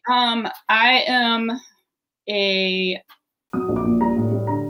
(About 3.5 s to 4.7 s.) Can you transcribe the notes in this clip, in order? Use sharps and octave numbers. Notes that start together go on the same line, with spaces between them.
F#3 D#6
A#1
D6
A#2
G3 A#5
A2
G3
D3 A#5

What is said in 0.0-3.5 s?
Um, I am a